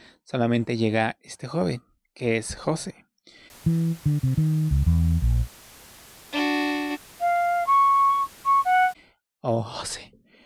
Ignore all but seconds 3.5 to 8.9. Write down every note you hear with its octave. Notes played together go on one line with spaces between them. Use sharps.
E3
D3
C3
D#3
C#2
E2
A#1
D4 F#4
F5
C#6
C#6
F#5